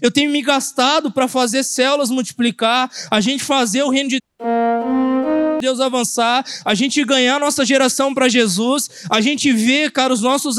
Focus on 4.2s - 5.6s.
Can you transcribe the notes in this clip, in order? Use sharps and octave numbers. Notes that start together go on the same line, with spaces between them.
A#3
C4
D#4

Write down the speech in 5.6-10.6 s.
Deus avançar, a gente ganhar nossa geração para Jesus, a gente ver, cara, os nossos